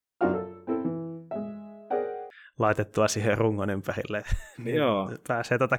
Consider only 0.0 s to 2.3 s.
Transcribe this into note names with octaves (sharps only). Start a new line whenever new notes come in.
F#2 D4 F4 F#4 F5 F6
A4
C4 E4 A4
E3
G#3 E5
G#4 A#4 C5 D5 F#5 G5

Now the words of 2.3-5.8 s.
laitettua siihen rungon ympärille, niin Joo. pääsee tota